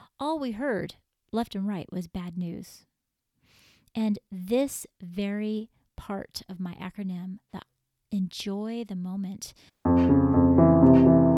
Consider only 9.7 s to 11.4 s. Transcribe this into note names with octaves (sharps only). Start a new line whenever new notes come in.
F2
C#3
F2
E3
C3
E3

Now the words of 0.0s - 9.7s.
all we heard left and right was bad news. And this very part of my acronym, the enjoy the moment,